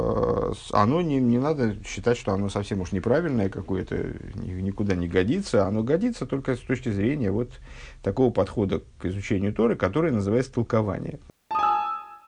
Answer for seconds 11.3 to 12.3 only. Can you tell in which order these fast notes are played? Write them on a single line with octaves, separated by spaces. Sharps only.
A5 D#6 G#5 E6